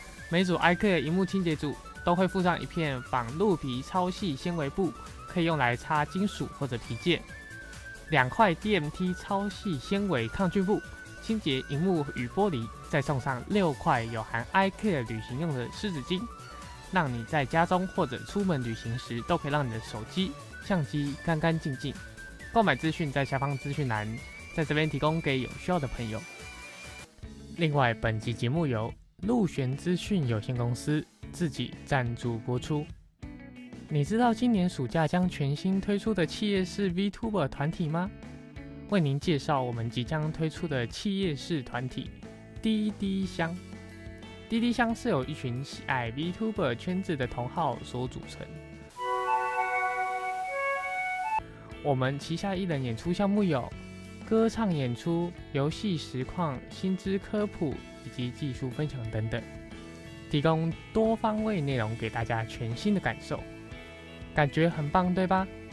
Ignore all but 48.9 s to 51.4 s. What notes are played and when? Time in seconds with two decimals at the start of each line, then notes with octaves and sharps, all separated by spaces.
48.95 F#4 B4 B5
49.26 A5
49.56 F#5
49.87 F#5
50.17 F#5
50.47 C#5
50.77 F#5
51.22 A5